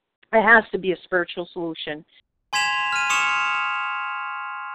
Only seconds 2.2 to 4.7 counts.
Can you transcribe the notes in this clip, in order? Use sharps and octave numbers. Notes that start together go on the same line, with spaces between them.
G#5 C6 G#6 B6 E7 F7
F6 D#7
C6 C#6 D#6 C#7 E7 F7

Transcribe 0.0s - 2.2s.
it has to be a spiritual solution.